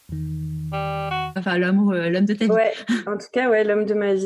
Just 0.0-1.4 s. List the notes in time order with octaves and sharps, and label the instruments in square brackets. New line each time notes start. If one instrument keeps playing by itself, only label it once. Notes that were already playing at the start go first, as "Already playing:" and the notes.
[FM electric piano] E2 D#3
[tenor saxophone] G3
F#4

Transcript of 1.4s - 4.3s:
Enfin, l'amour, euh, l'homme de ta vie. Ouais. En tout cas, ouais, l'homme de ma vie.